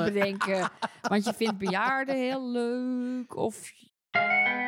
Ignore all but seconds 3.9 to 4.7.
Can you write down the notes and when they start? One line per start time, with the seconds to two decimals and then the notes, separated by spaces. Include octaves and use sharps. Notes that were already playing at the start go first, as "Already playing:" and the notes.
4.15 G#3 F5
4.30 F#5
4.46 B3 G5